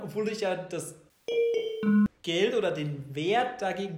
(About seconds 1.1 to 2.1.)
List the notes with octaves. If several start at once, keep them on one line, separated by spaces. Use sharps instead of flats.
A#4
A4
G#3